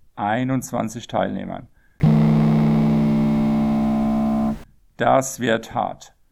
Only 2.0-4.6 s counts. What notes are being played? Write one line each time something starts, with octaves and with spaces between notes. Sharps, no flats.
D#3 A3